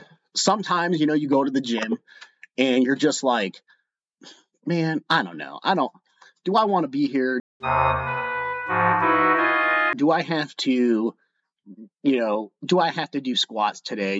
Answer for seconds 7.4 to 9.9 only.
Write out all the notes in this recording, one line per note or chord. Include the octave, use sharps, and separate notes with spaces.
D#2 C3 D#6
B4
G#2 F3 F#4
D#4 E4 F#4 B4
F4 D#5 G#5